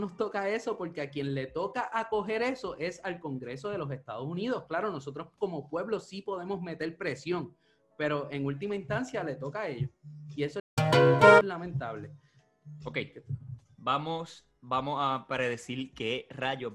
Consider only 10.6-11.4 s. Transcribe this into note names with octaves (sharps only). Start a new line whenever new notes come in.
D#3
C#3 F4 B4
G#3 A4 A#4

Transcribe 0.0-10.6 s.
nos toca eso porque a quien le toca acoger eso es al Congreso de los Estados Unidos. Claro, nosotros como pueblo sí podemos meter presión, pero en última instancia le toca a ellos. Y eso